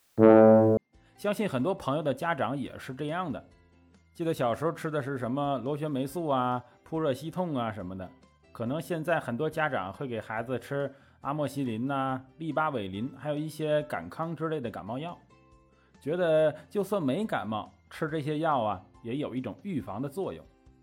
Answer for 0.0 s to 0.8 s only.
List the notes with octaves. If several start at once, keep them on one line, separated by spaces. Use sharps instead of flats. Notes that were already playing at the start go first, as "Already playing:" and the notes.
A2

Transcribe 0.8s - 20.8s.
相信很多朋友的家长也是这样的。记得小时候吃的是什么螺旋霉素啊、扑热息痛啊什么的。可能现在很多家长会给孩子吃阿莫西林呐、利巴韦林，还有一些感康之类的感冒药，觉得就算没感冒，吃这些药啊也有一种预防的作用。